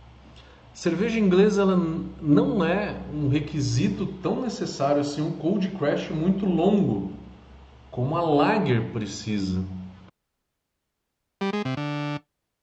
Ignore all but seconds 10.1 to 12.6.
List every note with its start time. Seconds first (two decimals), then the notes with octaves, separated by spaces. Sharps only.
11.41 G3
11.53 G#3
11.65 C3
11.77 D3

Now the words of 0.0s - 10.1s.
Cerveja inglesa ela não é um requisito tão necessário assim, um cold crash muito longo, como a lager precisa.